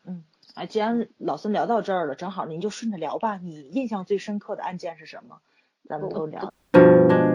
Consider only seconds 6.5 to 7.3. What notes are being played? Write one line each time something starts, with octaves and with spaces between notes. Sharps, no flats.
G2 B2 F3
G#3 D4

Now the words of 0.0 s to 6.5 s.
嗯。啊，既然老孙聊到这儿了，正好您就顺着聊吧。你印象最深刻的案件是什么？咱们都聊聊。